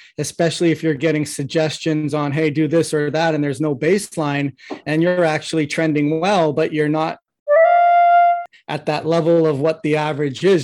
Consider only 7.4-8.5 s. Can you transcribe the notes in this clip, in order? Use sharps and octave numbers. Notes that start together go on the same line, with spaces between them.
D5
E5
F5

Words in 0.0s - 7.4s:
especially if you're getting suggestions on, hey, do this or that, and there's no baseline and you're actually trending well, but you're not